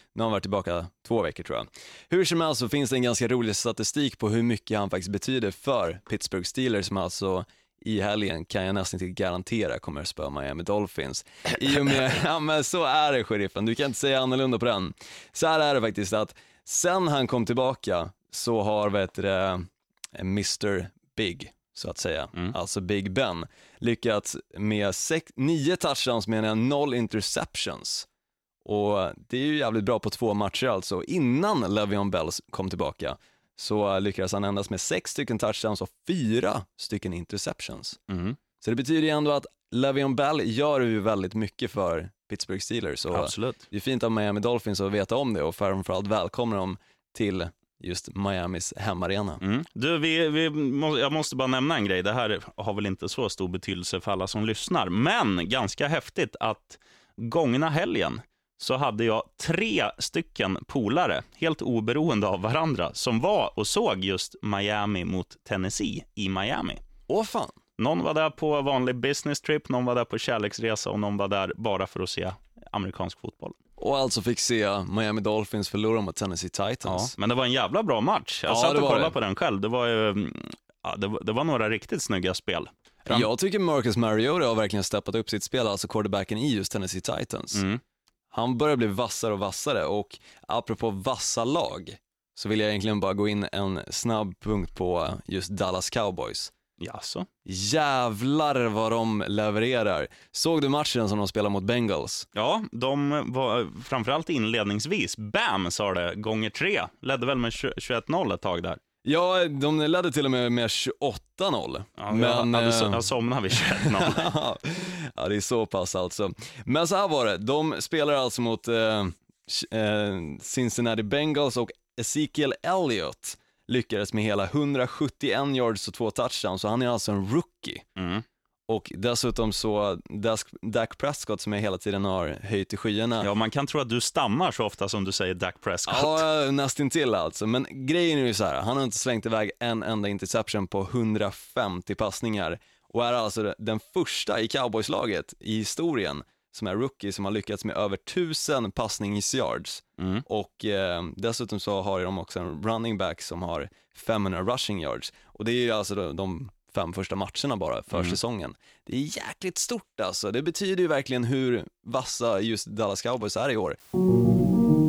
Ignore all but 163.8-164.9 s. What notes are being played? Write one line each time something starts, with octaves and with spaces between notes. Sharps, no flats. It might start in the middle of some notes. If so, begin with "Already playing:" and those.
F#3
A#2
B1
B1
A#3
D#3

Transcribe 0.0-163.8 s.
Nu har han varit tillbaka två veckor tror jag. Hur som helst så finns det en ganska rolig statistik på hur mycket han faktiskt betyder för Pittsburgh Steelers, som alltså i helgen kan jag nästan inte garantera kommer att spöa Miami Dolphins. I och med, ja men så är det sheriffen, du kan inte säga annorlunda på den. Så här är det faktiskt att sen han kom tillbaka så har, vet det, Mr Big, så att säga, mm. alltså Big Ben, lyckats med sex, nio touchdowns menar jag, noll interceptions. Och det är ju jävligt bra på två matcher alltså, innan Le'Veon Bell kom tillbaka så lyckades han endast med sex stycken touchdowns och fyra stycken interceptions. Mm. Så det betyder ju ändå att Le'Veon Bell gör ju väldigt mycket för Pittsburgh Steelers. Och Absolut. Det är fint av Miami Dolphins att veta om det och framförallt välkomna dem till just Miamis hemarena. Mm. Du, vi, vi jag måste bara nämna en grej. Det här har väl inte så stor betydelse för alla som lyssnar, men ganska häftigt att gångna helgen så hade jag tre stycken polare, helt oberoende av varandra, som var och såg just Miami mot Tennessee i Miami. Åh fan. Någon var där på vanlig business trip, någon var där på kärleksresa och någon var där bara för att se amerikansk fotboll. Och alltså fick se Miami Dolphins förlora mot Tennessee Titans. Ja, men det var en jävla bra match. Jag Ja, satt och kollade det. på den själv. Det var, ju, ja, det, var, det var några riktigt snygga spel. Fram- Jag tycker Marcus Mariota har verkligen steppat upp sitt spel, alltså quarterbacken i just Tennessee Titans. Mm. Han börjar bli vassare och vassare och apropå vassa lag, så vill jag egentligen bara gå in en snabb punkt på just Dallas Cowboys. Jaså? Jävlar vad de levererar. Såg du matchen som de spelade mot Bengals? Ja, de var framförallt inledningsvis, bam sa det, gånger tre. Ledde väl med 20 21-0 ett tag där. Ja, de ledde till och med med 28-0. Ja, men, jag, hade, so- eh, jag somnade vid 21-0. ja, det är så pass alltså. Men så här var det, de spelar alltså mot eh, eh, Cincinnati Bengals och Ezekiel Elliott lyckades med hela 171 yards och två touchdowns, så han är alltså en rookie. Mm. Och dessutom så, Dak- Prescott som jag hela tiden har höjt i skyarna, Ja, man kan tro att du stammar så ofta som du säger Dak Prescott. Ja, nästintill alltså. Men grejen är ju så här, han har inte slängt iväg en enda interception på 150 passningar och är alltså den första i cowboyslaget i historien som är rookie som har lyckats med över 1000 passningsyards. Mm. Och eh, dessutom så har de också en running back som har 500 rushing yards. Och det är ju alltså de, de fem första matcherna bara för Mm. säsongen. Det är jäkligt stort alltså. Det betyder ju verkligen hur vassa just Dallas Cowboys är i år.